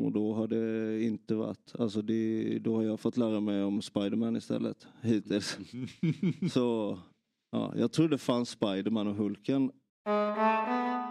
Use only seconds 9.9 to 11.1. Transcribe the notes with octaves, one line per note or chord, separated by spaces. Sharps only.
G#3
A3
B3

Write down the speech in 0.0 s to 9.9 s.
Och då har det inte varit, alltså det, då har jag fått lära mig om Spiderman istället hittills. Så Ja, jag trodde det fanns Spiderman och Hulken.